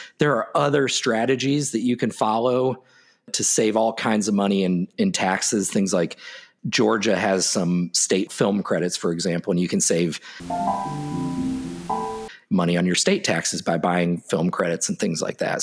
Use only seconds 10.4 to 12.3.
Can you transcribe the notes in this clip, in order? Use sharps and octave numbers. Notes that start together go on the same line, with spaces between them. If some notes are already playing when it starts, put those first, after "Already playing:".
Already playing: F2
F5 A5
G3
G5 B5
D3
F2
C2
F3
A3 G5 B5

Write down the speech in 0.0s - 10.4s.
There are other strategies that you can follow to save all kinds of money in in taxes, things like Georgia has some state film credits, for example, and you can save